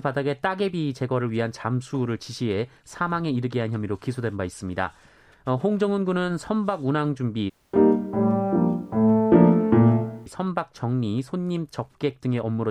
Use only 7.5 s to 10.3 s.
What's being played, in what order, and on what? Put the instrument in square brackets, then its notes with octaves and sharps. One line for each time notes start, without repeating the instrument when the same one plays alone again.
[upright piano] G3 A#3 D#4
[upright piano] A2 [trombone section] G3
[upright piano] F3 A#3 D4
[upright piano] A2 [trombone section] A3
[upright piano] F3 A#3 D4
A#2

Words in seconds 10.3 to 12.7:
선박 정리, 손님 접객 등의 업무로